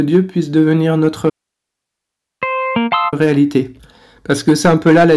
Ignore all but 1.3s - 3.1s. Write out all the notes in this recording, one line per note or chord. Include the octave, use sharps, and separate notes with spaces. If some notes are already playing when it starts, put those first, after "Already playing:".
C5
A#3
F5 A5 C6 D#6 E6